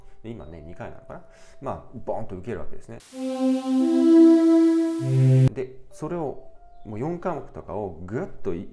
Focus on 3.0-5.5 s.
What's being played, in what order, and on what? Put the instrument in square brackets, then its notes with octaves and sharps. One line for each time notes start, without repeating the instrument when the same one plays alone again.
[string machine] C4
E4
C3